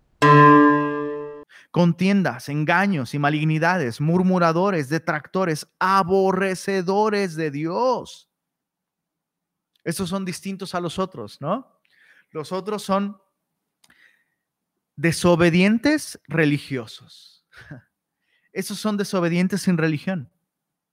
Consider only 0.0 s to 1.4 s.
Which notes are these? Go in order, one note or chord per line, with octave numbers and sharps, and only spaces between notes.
D3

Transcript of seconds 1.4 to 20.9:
contiendas, engaños y malignidades, murmuradores, detractores, aborrecedores de Dios. Estos son distintos a los otros, ¿no? Los otros son desobedientes religiosos. Esos son desobedientes sin religión.